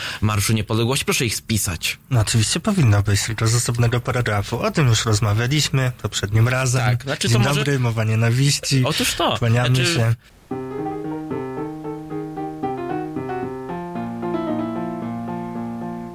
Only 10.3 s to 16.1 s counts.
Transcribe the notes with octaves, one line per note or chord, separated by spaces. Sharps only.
C3 G4
G#4
D#3
G4
G#4
D#3
A#4
C3 A4
D#3 A4
D#3 A4
D#3 G#4
D#3 G4
C3 G4
F4
D#3 F#4
C3
F#4
C3
F3
A#2 F4
F3 F4
E4
A#2 D#4
E4
F3
A#2
F3
A#2
F3